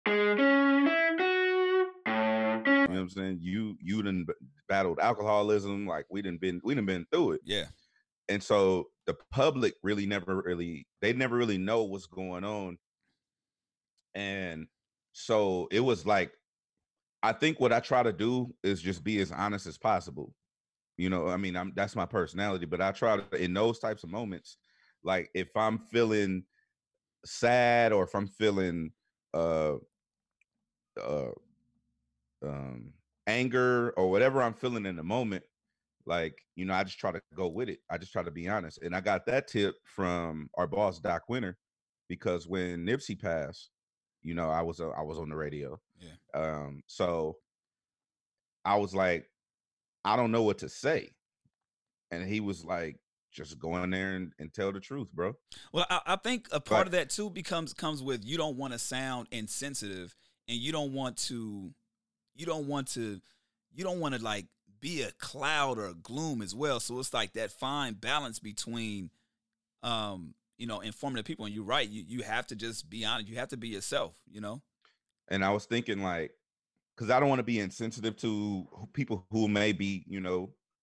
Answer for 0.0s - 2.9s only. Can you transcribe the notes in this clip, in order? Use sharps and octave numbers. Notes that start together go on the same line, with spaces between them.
G#3
C#4
E4
F#4
A2
C#4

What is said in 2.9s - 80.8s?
You know what I'm saying? You you didn't battled alcoholism. Like we didn't been we didn't been through it. Yeah. And so the public really never really they never really know what's going on. And so it was like I think what I try to do is just be as honest as possible. You know, I mean, I'm that's my personality, but I try to in those types of moments, like if I'm feeling sad or if I'm feeling uh uh um anger or whatever I'm feeling in the moment, like you know, I just try to go with it. I just try to be honest. And I got that tip from our boss Doc Wynter because when Nipsey passed, you know, I was uh, I was on the radio. Yeah. Um so I was like I don't know what to say. And he was like, just go in there and, and tell the truth, bro. Well, I, I think a part but, of that too becomes comes with you don't want to sound insensitive and you don't want to you don't want to you don't want to like be a cloud or a gloom as well. So it's like that fine balance between um, you know, informing the people. And you're right, you you have to just be honest, you have to be yourself, you know. And I was thinking like because I don't want to be insensitive to people who may be, you know,